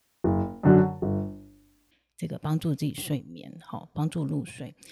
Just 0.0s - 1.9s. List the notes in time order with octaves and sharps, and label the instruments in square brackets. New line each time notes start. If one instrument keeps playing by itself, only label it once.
[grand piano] F#1
F#2 D3 F#3
G1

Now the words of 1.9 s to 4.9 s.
这个帮助自己睡眠，好帮助入睡。